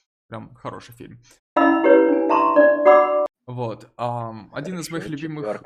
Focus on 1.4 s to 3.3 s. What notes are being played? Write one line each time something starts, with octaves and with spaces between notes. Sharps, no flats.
C#4 E4 D#5 F5 B5 E6
E4 G4 B4 C#5
D4 G#5
E5 A5 A#5 C6 C#6
D4 D5
F#4 D5 F#5 B5 D6 E6